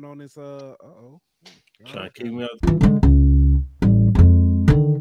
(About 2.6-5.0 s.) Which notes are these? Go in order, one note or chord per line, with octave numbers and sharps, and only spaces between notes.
E3 F4
D3 G#3
C#2
A1 G3
F2 G#3
D3 D#3